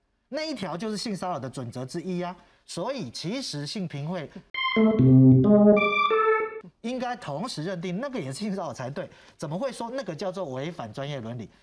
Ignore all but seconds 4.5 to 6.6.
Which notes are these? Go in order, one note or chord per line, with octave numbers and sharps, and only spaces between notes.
C6
A3
C3
G#3
D6
A4